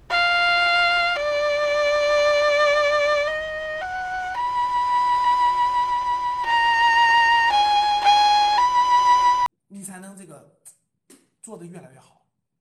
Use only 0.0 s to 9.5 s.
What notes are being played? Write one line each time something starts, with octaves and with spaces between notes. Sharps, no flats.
F5
D5
D#5
F#5
B5
A#5
G#5
G#5
B5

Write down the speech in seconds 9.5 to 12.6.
你才能这个做得越来越好。